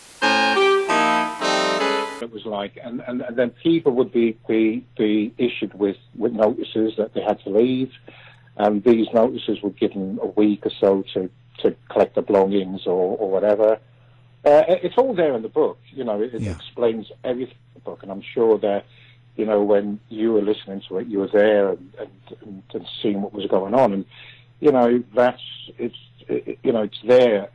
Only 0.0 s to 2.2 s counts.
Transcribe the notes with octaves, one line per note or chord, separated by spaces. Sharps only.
A2 C#4 C5 G#5 A#5
G4
F3 A#3 D#4 E4
F3 G3 A3 C4 D#4
G#3 C#4 G#4 A4 B4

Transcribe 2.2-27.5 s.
it was like. And, and, and then people would be, be, be issued with, with notices that they had to leave. And these notices were given a week or so to, to collect their belongings or, or whatever. Uh, it's all there in the book. You know, it, it yeah. explains everything in the book, and I'm sure that you know, when you were listening to it, you were there and, and, and seeing what was going on. And, you know, that's, it's, it, you know, it's there.